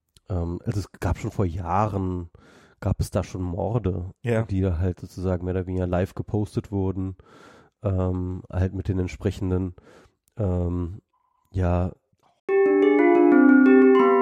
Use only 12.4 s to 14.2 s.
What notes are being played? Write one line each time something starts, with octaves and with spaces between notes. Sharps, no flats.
G4
D4
G#4
F4
D4
C4
C4
G4
G4
C6
B3 B5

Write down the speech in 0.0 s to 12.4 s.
ähm, also es gab schon vor Jahren, gab es da schon Morde, Ja. die da halt sozusagen mehr oder weniger live gepostet wurden, ähm, halt mit den entsprechenden ähm, ja